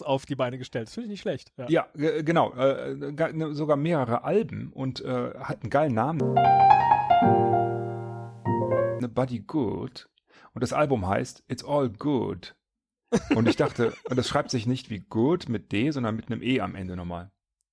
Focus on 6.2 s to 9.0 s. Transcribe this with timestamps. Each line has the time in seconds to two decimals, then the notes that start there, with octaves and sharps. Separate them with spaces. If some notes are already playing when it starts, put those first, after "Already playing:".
Already playing: C3 G3 A#3
6.36 F5
6.44 G5
6.60 G5
6.70 G#5
6.80 A#5
6.91 G#5
7.10 F5
7.22 A#2 G3 A#3 G5
7.53 F5
8.45 A#2 G3 A#3 A#5
8.61 C5
8.71 C5
8.76 C#5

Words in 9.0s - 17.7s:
ne Buddy Good. Und das Album heißt It's All Good. Und ich dachte, und das schreibt sich nicht wie Good mit D, sondern mit einem E am Ende nochmal.